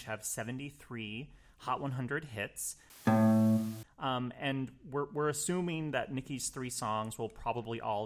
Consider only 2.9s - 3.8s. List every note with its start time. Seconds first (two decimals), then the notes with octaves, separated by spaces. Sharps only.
3.07 A2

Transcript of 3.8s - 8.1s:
Um, and we're, we're assuming that Nicki's three songs will probably all